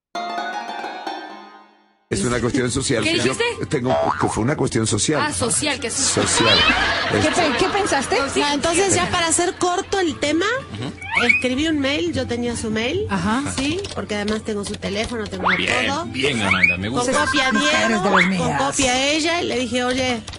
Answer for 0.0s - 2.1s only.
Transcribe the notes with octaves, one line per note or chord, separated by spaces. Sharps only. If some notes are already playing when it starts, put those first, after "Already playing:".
A3 D#5 F5
A5
D4 F#5 G#5
G#5 A#5
A#3
G5 A5
G5
D#4 F#5 G#5
D#4 G5 A5
G#3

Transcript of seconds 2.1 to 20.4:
es una cuestión social. ¿Qué que yo dijiste? tengo, que fue una cuestión social. Ah, social, que es Social. ¿Qué, Este, pe- qué pensaste? Entonces ya para hacer corto el tema, escribí un mail, yo tenía su mail, Ajá. sí, porque además tengo su teléfono, tengo todo. Bien, bien, Amanda, me Con gusta. copia a Diego, de las con copia a ella, y le dije, oye,